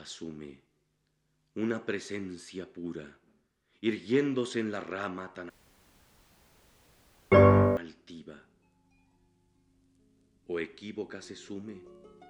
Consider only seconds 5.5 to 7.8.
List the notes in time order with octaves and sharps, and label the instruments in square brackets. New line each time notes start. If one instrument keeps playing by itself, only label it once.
[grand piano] G1 C#6 [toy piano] G4 B4 D5